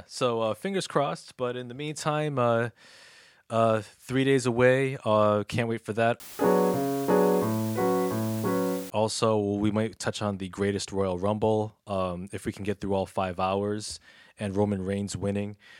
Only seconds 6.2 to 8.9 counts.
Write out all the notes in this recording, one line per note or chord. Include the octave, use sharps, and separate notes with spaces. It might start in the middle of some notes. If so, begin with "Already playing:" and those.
F#3 B3 D4 G#4
C#3
F#3 B3 D4 G#4
A2
F#3 C#4 F#4 B4
A2
F#3 C#4 F#4 B4